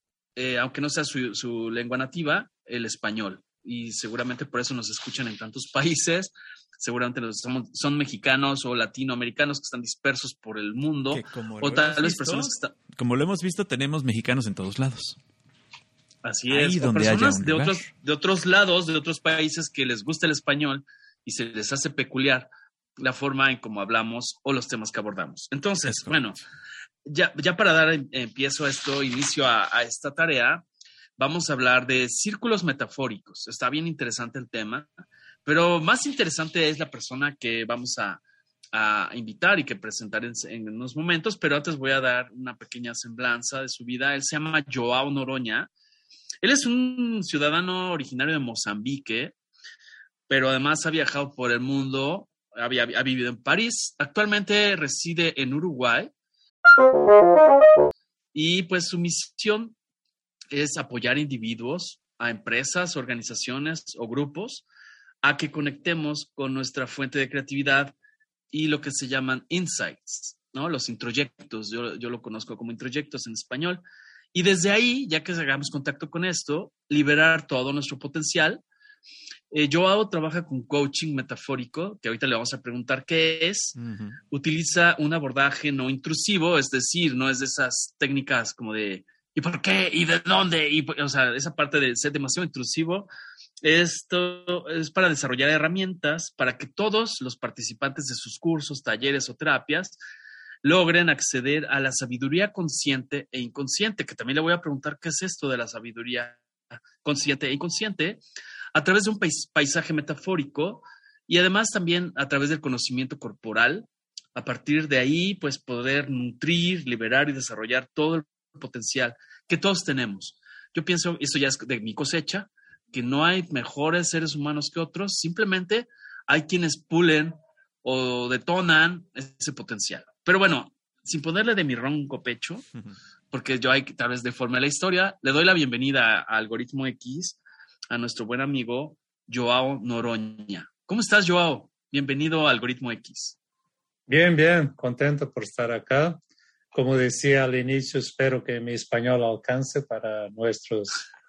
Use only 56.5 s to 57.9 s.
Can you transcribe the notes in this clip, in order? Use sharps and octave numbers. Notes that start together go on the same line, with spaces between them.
F6
C4
D2
G#3
F3
D#4
C#4
D#5
D2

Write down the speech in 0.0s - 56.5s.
eh, aunque no sea su, lengua nativa, el español. Y seguramente por eso nos escuchan en tantos países. Seguramente son mexicanos o latinoamericanos que están dispersos por el mundo. o tal vez personas que están. Como lo hemos visto, tenemos mexicanos en todos lados. Así es, personas de otros, de otros lados, de otros países que les gusta el español y se les hace peculiar la forma en cómo hablamos o los temas que abordamos. Entonces, bueno, ya, ya para dar empiezo a esto, inicio a, esta tarea, vamos a hablar de círculos metafóricos. Está bien interesante el tema, pero más interesante es la persona que vamos a, invitar y que presentar en, en, unos momentos, pero antes voy a dar una pequeña semblanza de su vida. Él se llama Joao Noroña él es un ciudadano originario de Mozambique, pero además ha viajado por el mundo, ha, vivido en París, actualmente reside en Uruguay